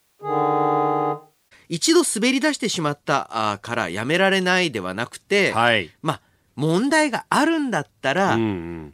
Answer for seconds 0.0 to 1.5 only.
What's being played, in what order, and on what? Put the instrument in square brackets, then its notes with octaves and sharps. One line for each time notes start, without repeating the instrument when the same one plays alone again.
[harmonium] D3 D#3 G#4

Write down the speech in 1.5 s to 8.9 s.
一度滑り出してしまったあからやめられないではなくて、はい。まあ、問題があるんだったら、うんうん。